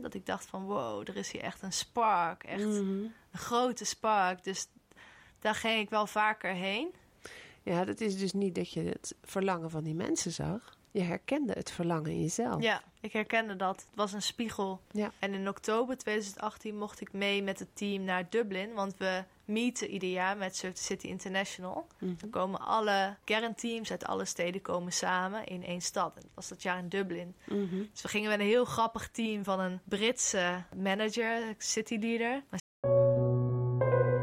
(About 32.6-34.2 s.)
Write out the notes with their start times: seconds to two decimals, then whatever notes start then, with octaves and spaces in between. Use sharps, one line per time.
32.84 B2 C#5
33.16 B2
33.49 B2
33.81 B2 C5
33.92 B4
34.02 B4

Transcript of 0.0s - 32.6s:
Dat ik dacht van wow, er is hier echt een spark. Echt Mhm. een grote spark. Dus daar ging ik wel vaker heen. Ja, dat is dus niet dat je het verlangen van die mensen zag. Je herkende het verlangen in jezelf. Ja, ik herkende dat. Het was een spiegel. Ja. En in oktober 2018 mocht ik mee met het team naar Dublin. Want we meeten ieder jaar met Surf City International. Mhm. Dan komen alle kernteams uit alle steden komen samen in één stad. En dat was dat jaar in Dublin. Mhm. Dus we gingen met een heel grappig team van een Britse manager, city leader, mijn